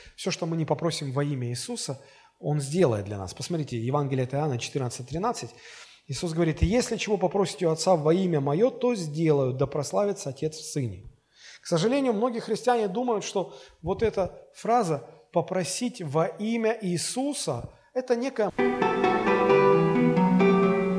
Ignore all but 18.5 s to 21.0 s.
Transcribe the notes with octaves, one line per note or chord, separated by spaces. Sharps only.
B3 G4
G3 F#4 A4
A2 F#4 A4
G3 G4 B4
D2 G4 B4
E3
B3
F#3
A3 G4
F#3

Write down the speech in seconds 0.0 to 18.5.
все, что мы не попросим во имя Иисуса, Он сделает для нас. Посмотрите, Евангелие от Иоанна 14:13. Иисус говорит, «Если чего попросите у Отца во имя Мое, то сделают, да прославится Отец в Сыне». К сожалению, многие христиане думают, что вот эта фраза «попросить во имя Иисуса»– это некая